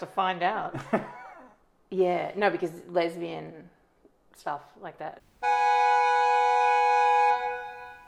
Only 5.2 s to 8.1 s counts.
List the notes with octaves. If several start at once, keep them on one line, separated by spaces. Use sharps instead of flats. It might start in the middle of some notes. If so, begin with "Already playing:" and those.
B4 F#5 G#5